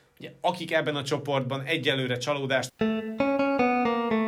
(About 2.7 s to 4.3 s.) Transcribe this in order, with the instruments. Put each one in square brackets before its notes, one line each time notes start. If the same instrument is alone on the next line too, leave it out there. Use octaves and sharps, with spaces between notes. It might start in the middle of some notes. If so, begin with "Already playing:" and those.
[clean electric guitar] A3
C#4
C#4
B3
A#3
A3